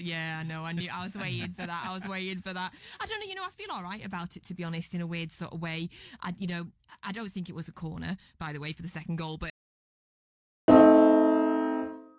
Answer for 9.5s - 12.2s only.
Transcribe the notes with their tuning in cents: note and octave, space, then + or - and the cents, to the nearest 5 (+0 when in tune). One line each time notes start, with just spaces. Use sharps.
A3 -10 C4 +0 D#4 +20